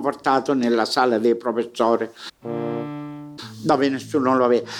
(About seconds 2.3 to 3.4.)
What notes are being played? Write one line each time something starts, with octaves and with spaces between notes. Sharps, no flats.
A#2 D3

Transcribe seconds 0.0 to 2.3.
portato nella sala dei professori